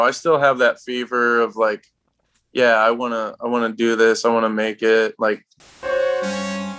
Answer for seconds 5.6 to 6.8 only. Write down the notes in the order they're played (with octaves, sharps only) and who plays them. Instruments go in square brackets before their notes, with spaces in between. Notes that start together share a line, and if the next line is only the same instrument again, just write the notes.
[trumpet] F#4 [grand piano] C5 C#5 C#6
[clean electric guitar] G2 [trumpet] C#4